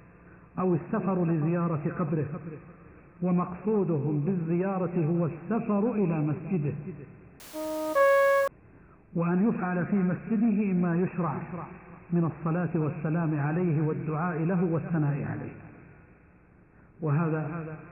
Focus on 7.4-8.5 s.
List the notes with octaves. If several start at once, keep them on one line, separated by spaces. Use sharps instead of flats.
D#4
C#5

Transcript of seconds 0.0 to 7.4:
أو السفر لزيارة قبره ومقصودهم بالزيارة هو السفر إلى مسجده.